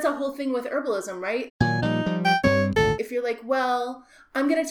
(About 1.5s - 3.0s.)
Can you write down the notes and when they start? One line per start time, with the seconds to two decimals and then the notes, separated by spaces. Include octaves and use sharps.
1.60 A#2 D#3 F#3 G#5
1.82 A#2 F3 G3 D#4
2.06 F3 G3
2.25 G5
2.44 G2 G3 C4 C#5
2.76 G#1 D2 A#2 A4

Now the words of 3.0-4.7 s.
If you're like well i'm going to